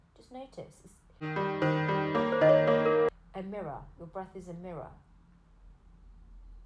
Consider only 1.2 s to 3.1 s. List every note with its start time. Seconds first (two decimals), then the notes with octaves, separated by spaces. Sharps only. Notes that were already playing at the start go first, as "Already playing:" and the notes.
Already playing: D#3
1.36 G3
1.62 D#3 C5
1.88 G3
2.15 A#3 C#5
2.32 C5
2.41 D#3 D#5
2.49 C#5
2.67 A#3 C#5
2.86 A#4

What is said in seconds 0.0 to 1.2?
Just notice. It's